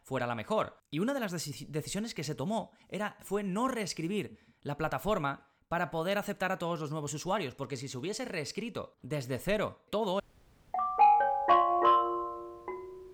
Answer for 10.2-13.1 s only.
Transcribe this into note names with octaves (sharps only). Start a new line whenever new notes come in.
F#5 D6
A#4 G5 G#5
C#5
F4 D5 D#5 F5 C6 C#6
F4 A#4 D5 C6 E6
F#4